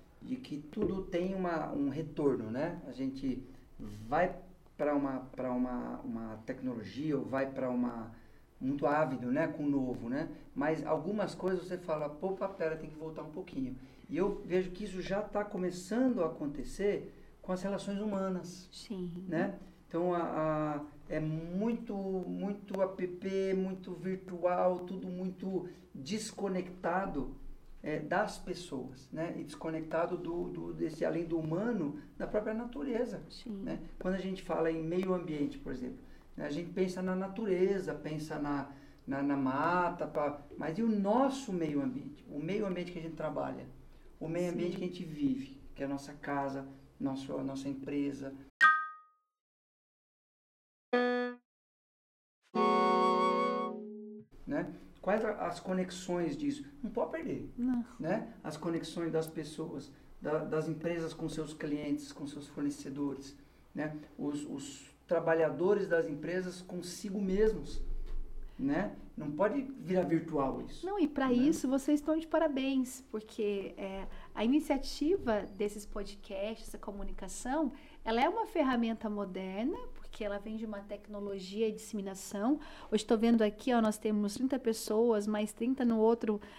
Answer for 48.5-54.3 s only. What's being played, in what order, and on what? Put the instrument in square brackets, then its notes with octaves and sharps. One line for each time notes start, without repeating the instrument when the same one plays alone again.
[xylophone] D#6 G6 A#6
[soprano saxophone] B3
[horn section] F#3 B3 [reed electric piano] A3 G#4 [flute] C#6